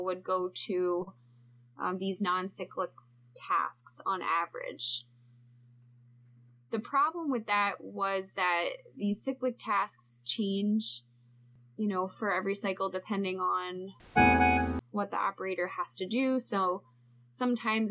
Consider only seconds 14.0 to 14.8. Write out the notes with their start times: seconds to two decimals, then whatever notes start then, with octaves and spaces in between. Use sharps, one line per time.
14.16 E2 C3 E3 A3 F#5 G#5
14.40 F#5 G#5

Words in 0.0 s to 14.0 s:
would go to um, these non cyclic tasks on average. The problem with that was that these cyclic tasks change, you know, for every cycle depending on